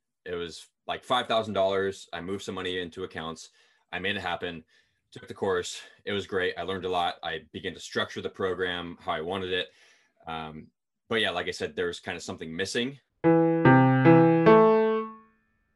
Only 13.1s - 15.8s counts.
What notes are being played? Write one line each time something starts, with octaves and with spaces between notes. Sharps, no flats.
E3
C3
E3
A3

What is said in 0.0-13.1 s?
It was like five thousand dollars. I moved some money into accounts. I made it happen took the course. It was great. I learned a lot. I began to structure the program how I wanted it. Um, but yeah, like I said, there's kind of something missing.